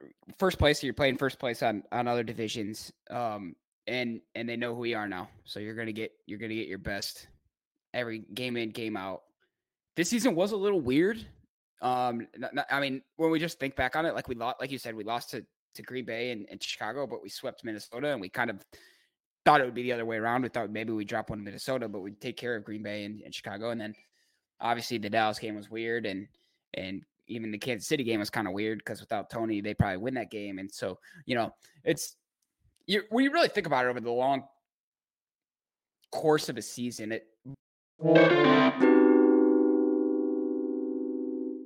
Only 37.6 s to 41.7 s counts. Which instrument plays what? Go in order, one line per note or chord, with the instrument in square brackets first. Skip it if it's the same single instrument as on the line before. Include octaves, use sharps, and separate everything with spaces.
[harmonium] D#3 E3
[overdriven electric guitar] C5 C#5
[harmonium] D3 [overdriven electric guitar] F4
[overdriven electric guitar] C4 E4
[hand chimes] C4 C#4 D#4 F#4 G4 B4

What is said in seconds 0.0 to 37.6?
first place. So you're playing first place on on other divisions, um, and and they know who we are now. So you're gonna get you're gonna get your best every game in game out. This season was a little weird. Um, not, not, I mean, when we just think back on it, like we lost, like you said, we lost to to Green Bay and, and Chicago, but we swept Minnesota, and we kind of thought it would be the other way around. We thought maybe we'd drop one in Minnesota, but we'd take care of Green Bay and, and Chicago, and then obviously the Dallas game was weird and and even the Kansas City game was kind of weird because without Toney, they probably win that game. And so, you know, it's you when you really think about it over the long course of a season, it